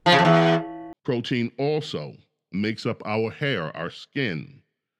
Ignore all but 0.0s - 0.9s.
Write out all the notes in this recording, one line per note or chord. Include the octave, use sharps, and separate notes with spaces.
F3
C#3
F2
E2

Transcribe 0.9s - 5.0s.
Protein also makes up our hair, our skin,